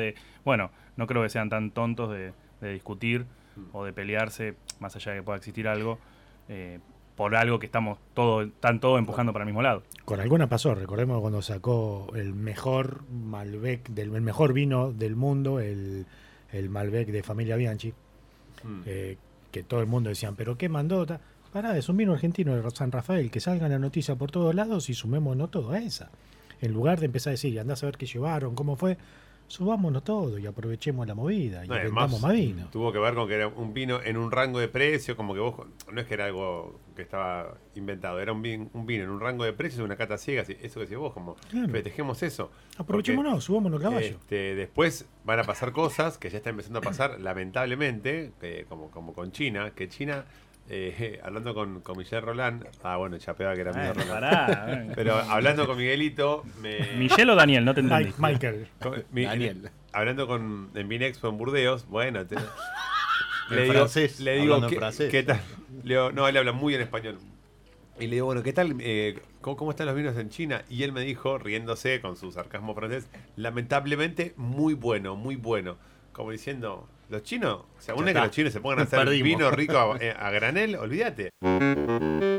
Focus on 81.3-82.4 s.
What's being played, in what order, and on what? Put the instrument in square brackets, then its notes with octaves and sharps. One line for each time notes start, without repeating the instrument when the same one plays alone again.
[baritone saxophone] F#2
C#3
D2
A#2
D#2
G3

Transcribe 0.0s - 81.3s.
de, bueno, no creo que sean tan tontos de, de discutir o de pelearse, más allá de que pueda existir algo, eh, por algo que estamos todo, están todos empujando para el mismo lado. Con alguna pasó, recordemos cuando sacó el mejor Malbec, del, el mejor vino del mundo, el, el Malbec de familia Bianchi, Mm. eh, que todo el mundo decían, pero qué mandota. Pará, es un vino argentino de San Rafael, que salga la noticia por todos lados y sumémonos todo a esa. En lugar de empezar a decir, andás a ver qué llevaron, cómo fue, subámonos todo y aprovechemos la movida y No, vendamos más vino. Tuvo que ver con que era un vino en un rango de precio, como que vos, no es que era algo que estaba inventado, era un vino, un vino en un rango de precios, una cata ciega, eso que decís vos, como Claro. festejemos eso. Aprovechémonos, subámonos Porque, caballo. este, después van a pasar cosas que ya está empezando a pasar, lamentablemente, que como, como con China, que China, eh, hablando con, con Michel Roland, ah bueno, chapeaba que era de Roland. Pará, Pero hablando con Miguelito, me, Michelle o Daniel, no te entendí. Michael. con- mi- Daniel. hablando con en Vinexpo en Burdeos, bueno, te- le digo, francés, le digo ¿qué, francés. qué tal? Le digo, no, él habla muy en español. Y le digo, bueno, ¿qué tal? eh, ¿cómo, cómo están los vinos en China? Y él me dijo, riéndose con su sarcasmo francés, lamentablemente muy bueno, muy bueno. Como diciendo, los chinos, una vez que los chinos se pongan a hacer Perdimos. vino rico a, eh, a granel, olvídate.